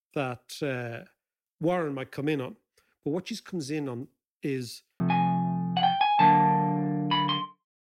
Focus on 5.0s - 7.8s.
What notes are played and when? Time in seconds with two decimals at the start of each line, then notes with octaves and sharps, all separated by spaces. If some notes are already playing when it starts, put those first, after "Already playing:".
Already playing: C3 F3 A3
5.10 G#5
5.77 F#5
5.83 G5
6.01 G#5
6.19 D3 F#3 A#3 D4 A5
7.11 B5
7.29 C6